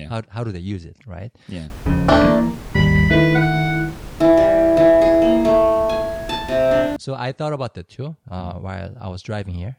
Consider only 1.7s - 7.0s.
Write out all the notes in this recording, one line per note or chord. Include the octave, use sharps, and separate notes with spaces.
E1 F2 C#3
E1 D2 D3 A3 D4
E3 A#3
G#1 D#2 G3 B5
D#3 A3 E4 B4
F#5
E3
G3
E3
G#4
A#3
A3
G#5
A5
C3
D4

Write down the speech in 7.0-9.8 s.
So I thought about that too uh, while I was driving here.